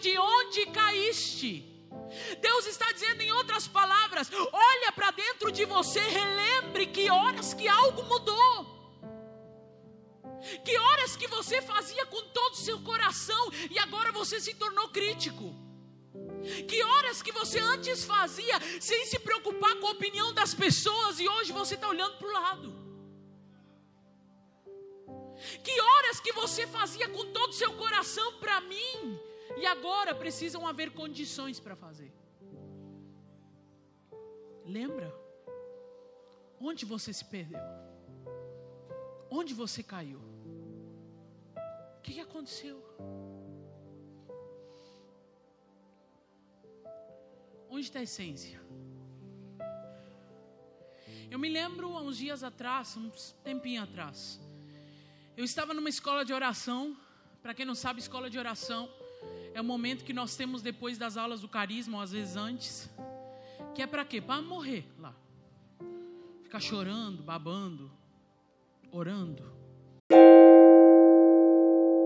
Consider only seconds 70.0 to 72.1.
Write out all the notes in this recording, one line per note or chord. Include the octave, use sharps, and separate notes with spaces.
E4 A#4 C5 D#5 F#5 G5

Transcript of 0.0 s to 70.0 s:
de onde caíste. Deus está dizendo em outras palavras: olha para dentro de você, relembre que horas que algo mudou. Que horas que você fazia com todo o seu coração e agora você se tornou crítico. Que horas que você antes fazia sem se preocupar com a opinião das pessoas e hoje você está olhando para o lado. Que horas que você fazia com todo o seu coração para mim e agora precisam haver condições para fazer. Lembra? Onde você se perdeu? Onde você caiu? O que, aconteceu? Onde está a essência? Eu me lembro há uns dias atrás, uns tempinho atrás, eu estava numa escola de oração. Para quem não sabe, escola de oração é o momento que nós temos depois das aulas do carisma, ou às vezes antes. Que é para quê? Para morrer lá. Ficar chorando, babando, orando.